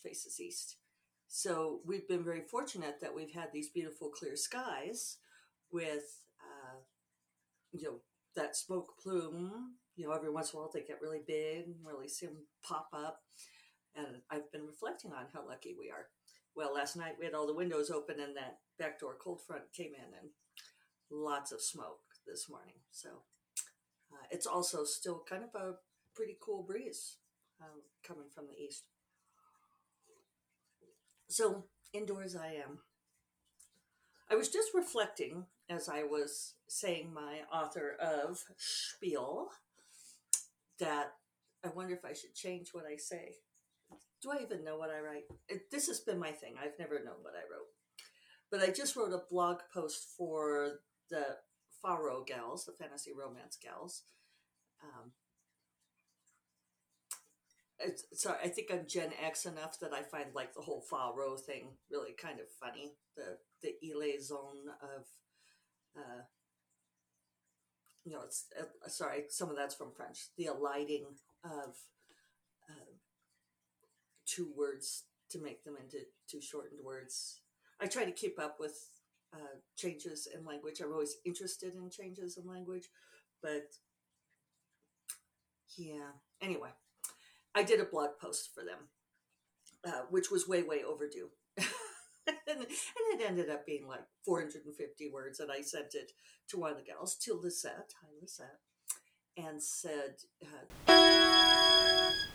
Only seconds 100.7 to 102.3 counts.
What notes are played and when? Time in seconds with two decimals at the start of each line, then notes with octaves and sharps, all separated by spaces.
100.88 E4 F#4 G#6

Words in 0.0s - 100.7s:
faces east. So we've been very fortunate that we've had these beautiful clear skies with uh, you know that smoke plume. You know every once in a while they get really big really see them pop up and I've been reflecting on how lucky we are. Well, last night we had all the windows open and that backdoor cold front came in and lots of smoke this morning. So uh, it's also still kind of a pretty cool breeze um, coming from the east. So indoors I am. I was just reflecting as I was saying my author of spiel that I wonder if I should change what I say do I even know what I write? It, this has been my thing. I've never known what I wrote. But I just wrote a blog post for the Faro gals, the fantasy romance gals. Um, sorry, I think I'm Gen X enough that I find like the whole Faro thing really kind of funny. The the liaison of, uh, you know, it's uh, sorry, some of that's from French. The alighting of uh, two words to make them into two shortened words. I try to keep up with uh, changes in language. I'm always interested in changes in language, but yeah. Anyway, I did a blog post for them, uh, which was way, way overdue. and, it ended up being like 450 words, and I sent it to one of the gals, to Lisette. Hi, Lisette and said uh,